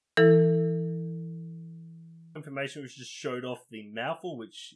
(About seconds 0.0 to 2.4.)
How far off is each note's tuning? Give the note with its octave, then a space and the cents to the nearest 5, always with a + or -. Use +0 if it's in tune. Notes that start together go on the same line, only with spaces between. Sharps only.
E3 +0 E4 +0 A4 +40